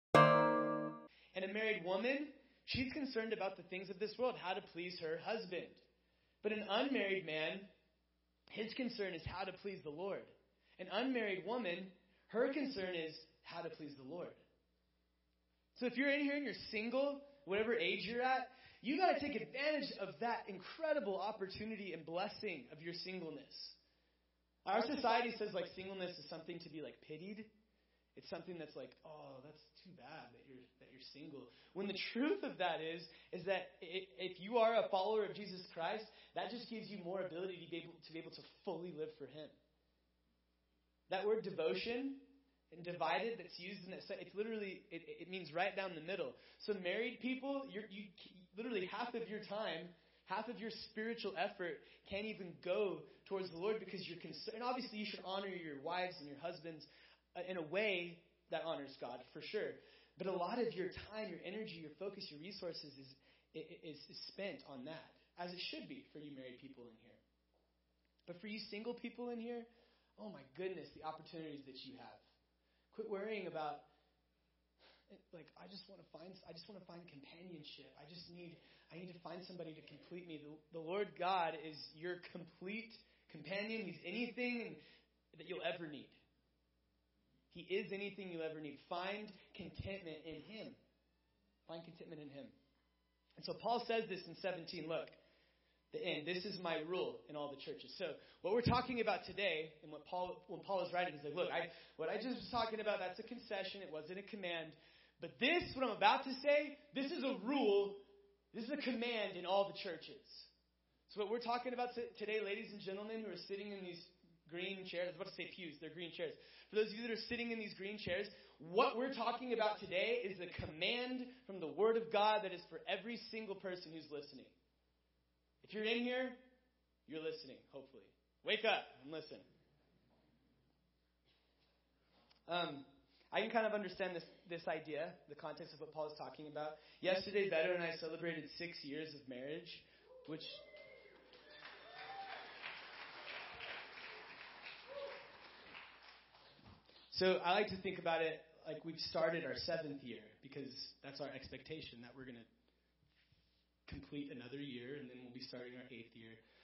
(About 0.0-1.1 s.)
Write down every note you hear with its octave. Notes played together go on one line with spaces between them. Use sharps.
D#3 A#3 C5 D5 E5